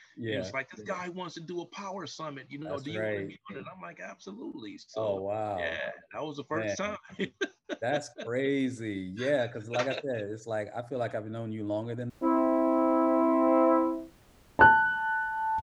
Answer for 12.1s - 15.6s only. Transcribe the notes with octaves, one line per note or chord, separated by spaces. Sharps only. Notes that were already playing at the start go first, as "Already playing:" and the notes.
C4 E4
A5 F#6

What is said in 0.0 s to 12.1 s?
Yeah. It's like this guy wants to do a power summit. You know, That's do you want to be on it? I'm like, absolutely. So oh wow. yeah, that was the first Man. time. That's crazy. Yeah, because like I said, it's like I feel like I've known you longer than